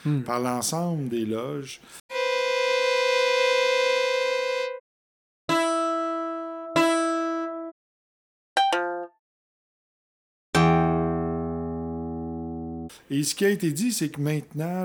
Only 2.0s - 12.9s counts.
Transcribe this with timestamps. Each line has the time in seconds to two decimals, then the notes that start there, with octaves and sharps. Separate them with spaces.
2.12 B4 C5
5.49 E4
6.76 E4
8.57 G5
8.72 F3
10.55 E2 G5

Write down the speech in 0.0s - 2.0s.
Hmm. par l'ensemble des loges.